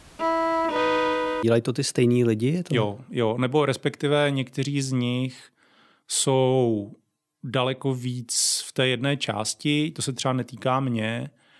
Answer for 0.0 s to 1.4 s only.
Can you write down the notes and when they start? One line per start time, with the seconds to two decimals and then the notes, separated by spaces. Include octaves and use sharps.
0.20 E4
0.72 D#4 B4